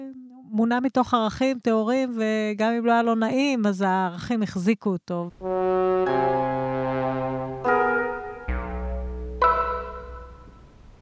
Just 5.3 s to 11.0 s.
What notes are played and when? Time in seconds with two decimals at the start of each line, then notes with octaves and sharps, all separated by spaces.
5.43 F#3
6.06 C3 G#5
7.64 B3 G#4 A#4
8.48 B1
9.42 B4 E5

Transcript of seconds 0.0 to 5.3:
מונע מתוך ערכים טהורים, וגם אם לא היה לו נעים, אז הערכים החזיקו אותו.